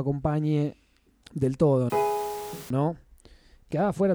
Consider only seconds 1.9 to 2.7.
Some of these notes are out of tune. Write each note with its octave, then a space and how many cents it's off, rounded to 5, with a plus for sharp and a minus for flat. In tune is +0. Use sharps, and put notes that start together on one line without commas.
G#4 +0 B4 +10 E5 +0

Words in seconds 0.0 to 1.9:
acompañe del todo,